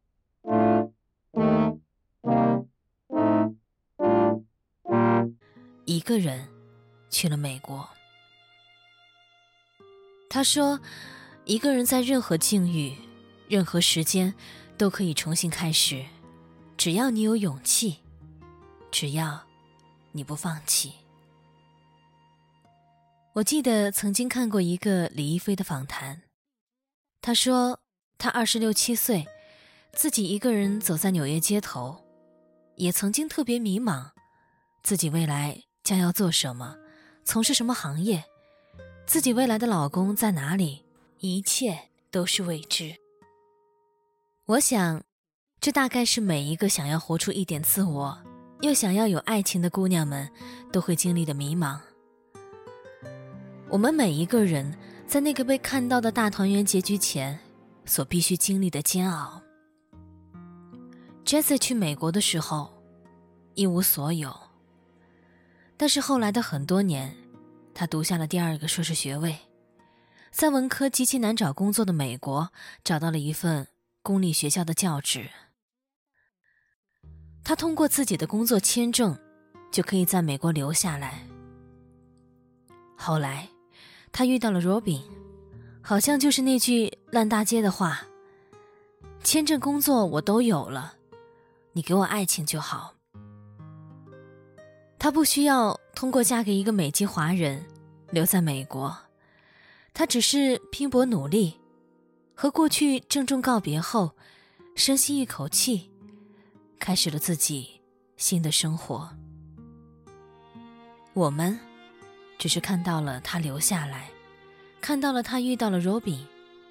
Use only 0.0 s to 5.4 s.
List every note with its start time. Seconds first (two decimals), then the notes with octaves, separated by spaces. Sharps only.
0.47 A2 A3 D4 F4
1.35 D#2 D#3 A3
2.23 C3 D#3 G3 A#3
3.11 A2 A3 C4 D#4
3.99 A2 G3 D4 F4
4.87 A#2 G3 A#3 F4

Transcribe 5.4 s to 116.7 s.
一个人去了美国。他说：“一个人在任何境遇、任何时间都可以重新开始，只要你有勇气，只要你不放弃。”我记得曾经看过一个李亦菲的访谈，她说：“她二十六七岁，自己一个人走在纽约街头。”也曾经特别迷茫，自己未来将要做什么，从事什么行业，自己未来的老公在哪里，一切都是未知。我想，这大概是每一个想要活出一点自我，又想要有爱情的姑娘们都会经历的迷茫。我们每一个人在那个被看到的大团圆结局前，所必须经历的煎熬。Jessie 去美国的时候，一无所有。但是后来的很多年，他读下了第二个硕士学位，在文科极其难找工作的美国，找到了一份公立学校的教职。他通过自己的工作签证，就可以在美国留下来。后来，他遇到了 Robin，好像就是那句烂大街的话：“签证、工作我都有了，你给我爱情就好。”他不需要通过嫁给一个美籍华人留在美国，他只是拼搏努力，和过去郑重告别后，深吸一口气。开始了自己新的生活。我们只是看到了他留下来，看到了他遇到了 Robin，